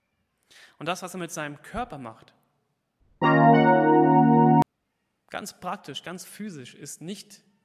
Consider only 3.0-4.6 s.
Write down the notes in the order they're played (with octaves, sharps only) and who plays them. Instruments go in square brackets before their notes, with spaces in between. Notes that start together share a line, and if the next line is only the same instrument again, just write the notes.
[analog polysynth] D#3 A#3 C#4 F4 A#5
F#5